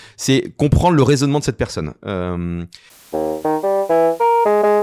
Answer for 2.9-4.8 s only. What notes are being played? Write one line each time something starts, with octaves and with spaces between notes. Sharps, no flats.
D#2
D#3
G3
E3
A#4
G#3
G#3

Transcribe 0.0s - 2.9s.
c'est comprendre le raisonnement de cette personne. Euh,